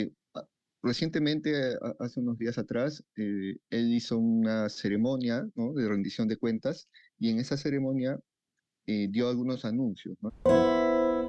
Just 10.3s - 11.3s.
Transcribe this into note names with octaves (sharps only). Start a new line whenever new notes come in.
B3 E4 C5